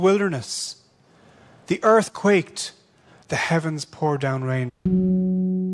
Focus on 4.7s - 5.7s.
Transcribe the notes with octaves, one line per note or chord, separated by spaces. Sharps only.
F#3